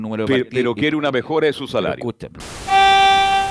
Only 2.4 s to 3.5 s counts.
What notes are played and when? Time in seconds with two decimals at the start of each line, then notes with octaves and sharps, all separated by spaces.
2.69 G4